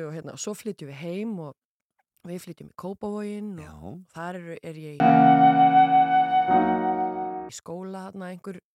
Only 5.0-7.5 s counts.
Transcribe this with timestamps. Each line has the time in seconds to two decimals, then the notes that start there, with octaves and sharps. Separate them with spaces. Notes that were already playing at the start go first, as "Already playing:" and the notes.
Already playing: C#3 E3 A#3 F#5
6.48 F#3 A#3 D#4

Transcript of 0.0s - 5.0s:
og hérna, og svo flytjum við heim og við flytjum í Kópavógin og þar er, er ég